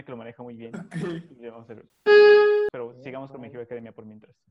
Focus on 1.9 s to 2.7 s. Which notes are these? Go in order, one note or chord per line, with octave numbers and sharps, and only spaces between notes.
G#4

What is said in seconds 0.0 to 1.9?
que lo maneja muy bien. Ok. Y le vamos a ver.